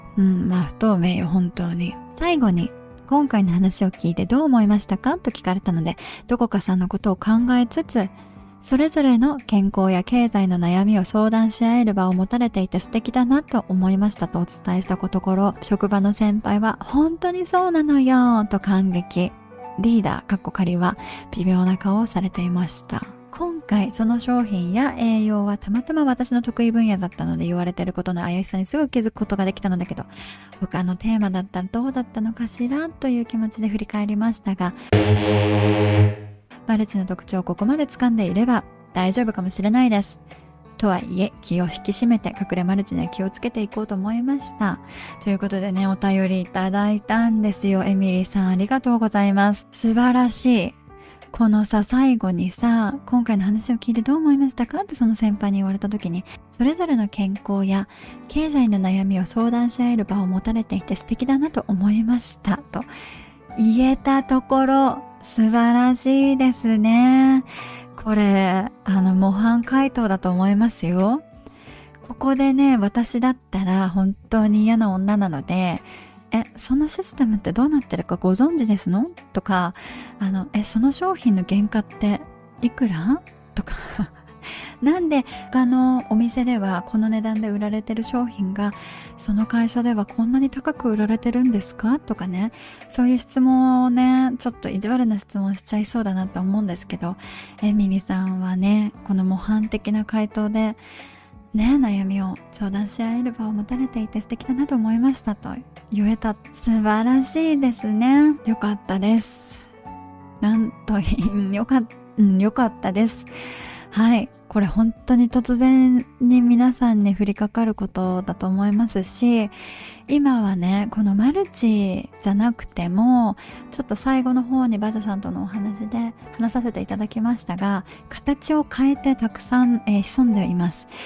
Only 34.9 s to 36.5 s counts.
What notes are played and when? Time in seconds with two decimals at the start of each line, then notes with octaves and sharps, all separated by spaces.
34.92 G#2
35.16 G#2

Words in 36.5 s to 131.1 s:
マルチの特徴をここまで掴んでいれば大丈夫かもしれないです。とはいえ、気を引き締めて隠れマルチには気をつけていこうと思いました。ということでね、お便りいただいたんですよ。エミリーさんありがとうございます。素晴らしい。このさ、最後にさ、今回の話を聞いてどう思いましたか？ってその先輩に言われた時に、それぞれの健康や経済の悩みを相談し合える場を持たれていて素敵だなと思いました。と言えたところ、素晴らしいですね。これ、あの、模範回答だと思いますよ。ここでね、私だったら本当に嫌な女なので、え、そのシステムってどうなってるかご存知ですの？とか、あの、え、その商品の原価っていくら？とか。なんで他のお店ではこの値段で売られてる商品がその会社ではこんなに高く売られてるんですか？とかね。そういう質問をねちょっと意地悪な質問しちゃいそうだなと思うんですけど。エミリさんはねこの模範的な回答でね悩みを相談し合える場を持たれていて素敵だなと思いましたと言えた。素晴らしいですね。よかったです。なんとよか,、うん、よかったです。はい。これ本当に突然に皆さんに降りかかることだと思いますし今はねこのマルチじゃなくてもちょっと最後の方にバジャさんとのお話で話させていただきましたが形を変えてたくさん、えー、潜んでいます。